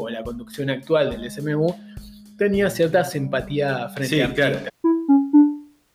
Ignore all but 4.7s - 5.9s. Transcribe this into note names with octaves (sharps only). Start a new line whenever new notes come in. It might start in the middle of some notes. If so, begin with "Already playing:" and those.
E4
C#4
D4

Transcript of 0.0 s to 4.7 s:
o la conducción actual del SMU tenía cierta simpatía frente Sí, a claro.